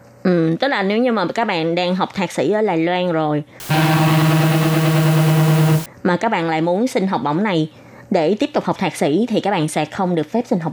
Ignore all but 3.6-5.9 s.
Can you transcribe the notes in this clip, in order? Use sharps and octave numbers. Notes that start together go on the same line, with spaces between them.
D#3 E3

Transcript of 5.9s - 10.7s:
mà các bạn lại muốn xin học bổng này để tiếp tục học thạc sĩ thì các bạn sẽ không được phép xin học